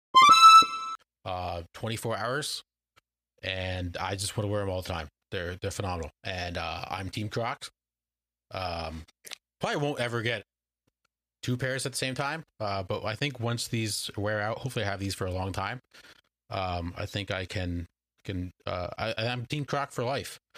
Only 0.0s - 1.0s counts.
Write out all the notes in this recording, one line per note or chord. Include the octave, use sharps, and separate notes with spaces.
C6
D6
E6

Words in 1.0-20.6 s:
uh, 24 hours, and I just want to wear them all the time. They're they're phenomenal, and uh, I'm Team Crocs. Um, probably won't ever get two pairs at the same time, uh, but I think once these wear out, hopefully I have these for a long time. Um, I think I can can. Uh, I, I'm Team Croc for life.